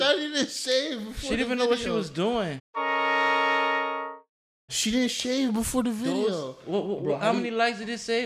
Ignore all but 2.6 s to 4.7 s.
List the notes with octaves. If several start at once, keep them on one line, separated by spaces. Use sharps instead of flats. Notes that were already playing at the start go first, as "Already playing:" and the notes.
C#4 A4 A#4 D#5 A#5 C#6